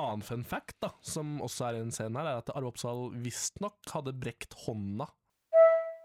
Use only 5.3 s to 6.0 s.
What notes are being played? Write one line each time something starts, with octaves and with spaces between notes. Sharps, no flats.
E5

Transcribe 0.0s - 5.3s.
annen fun fact, da, som også er i en scene her, er at Arve Oppsal visstnok hadde brekt hånda